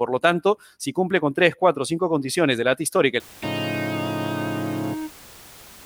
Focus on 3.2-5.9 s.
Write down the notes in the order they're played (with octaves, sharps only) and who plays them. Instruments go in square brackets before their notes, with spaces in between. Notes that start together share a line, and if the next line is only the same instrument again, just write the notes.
[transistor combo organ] A2 C#3 F3 [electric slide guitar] D#4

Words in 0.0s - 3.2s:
Por lo tanto, si cumple con 3, 4, 5 condiciones de la data histórica y